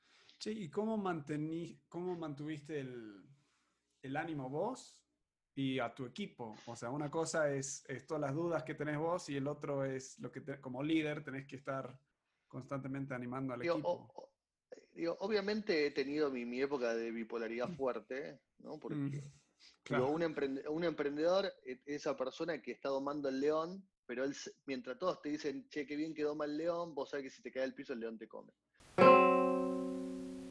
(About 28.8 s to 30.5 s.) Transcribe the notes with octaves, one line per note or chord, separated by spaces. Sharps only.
F#3 C4